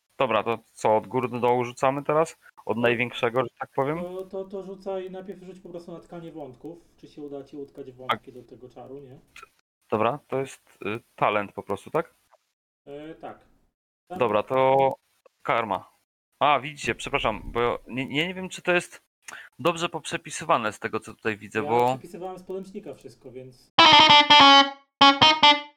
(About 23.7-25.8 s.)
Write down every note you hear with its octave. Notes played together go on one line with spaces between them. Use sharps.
E4
D#4
D4
D#4
D4
D4
C#4
C#4
D#4
D4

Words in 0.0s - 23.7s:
dobra, to co, od góry do dołu rzucamy teraz? Od największego, że tak powiem? To, to, to rzucaj, najpierw rzuć po prostu na tkanie wątków, czy się uda ci utkać wątki do tego czaru, nie? Dobra, to jest y, talent po prostu, tak? E, tak. Tam- Dobra, to karma. A, widzicie, przepraszam, bo nie, nie, nie wiem, czy to jest dobrze poprzepisywane z tego, co tutaj widzę, Ja bo... przepisywałem z podręcznika wszystko, więc...